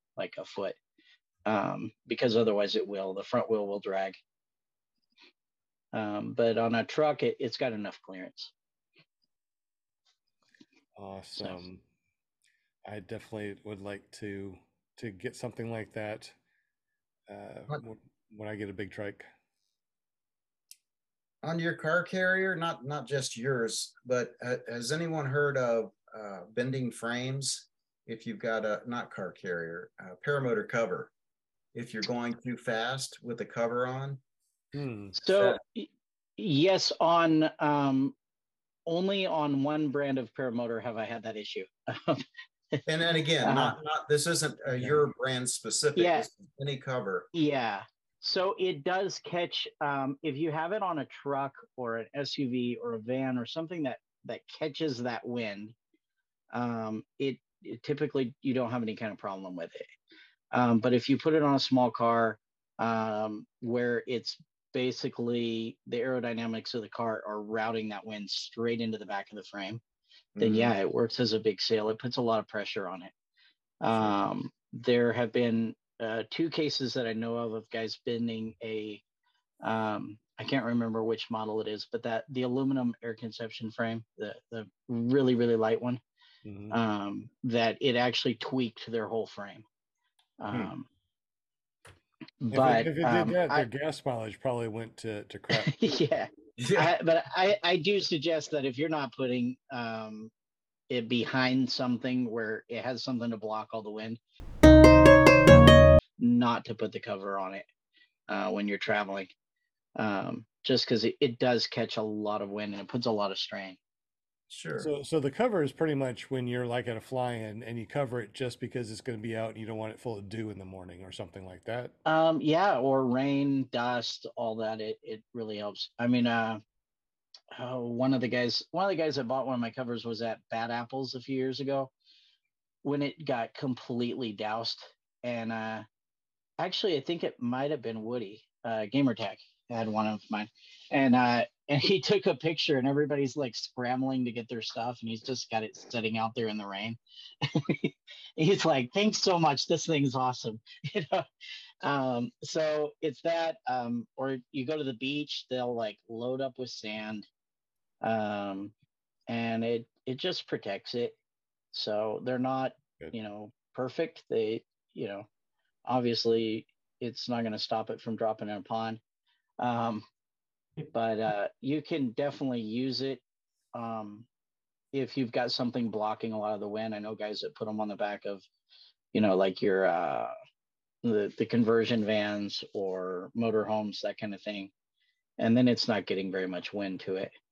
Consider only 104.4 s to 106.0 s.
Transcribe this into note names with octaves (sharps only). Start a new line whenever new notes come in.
C#2 C3 D#3 D#4
C5
C#5
C5
D#2 C#3 F3 A#3 C#5
D#5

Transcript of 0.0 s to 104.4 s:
like a foot, um, because otherwise it will. The front wheel will drag. Um, but on a truck, it, it's got enough clearance. Awesome. I definitely would like to to get something like that uh, when when I get a big trike. On your car carrier, not not just yours, but uh, has anyone heard of uh, bending frames? If you've got a not car carrier, uh, paramotor cover. If you're going too fast with the cover on, Hmm. So y- yes, on um, only on one brand of paramotor have I had that issue. and then again, Uh-huh. not not this isn't uh, your brand specific. Yeah. Any cover. yeah, so it does catch um, if you have it on a truck or an SUV or a van or something that that catches that wind. Um, it, it typically you don't have any kind of problem with it. Um, but if you put it on a small car um, where it's basically the aerodynamics of the car are routing that wind straight into the back of the frame, then Mhm. yeah, it works as a big sail. It puts a lot of pressure on it. Um, there have been uh, two cases that I know of of guys bending a, um, I can't remember which model it is, but that the aluminum air conception frame, the the really really light one, Mhm. um, that it actually tweaked their whole frame. Um, If it- but if it, did um, that, I- their gas mileage probably went to to crap. yeah, Yeah. I, but I, I do suggest that if you're not putting um, it behind something where it has something to block all the wind,